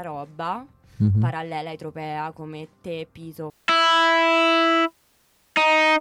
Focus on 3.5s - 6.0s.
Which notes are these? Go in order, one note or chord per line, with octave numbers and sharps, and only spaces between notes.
E4
D#4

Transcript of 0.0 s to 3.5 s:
roba Mhm. parallela ai Tropea come te Piso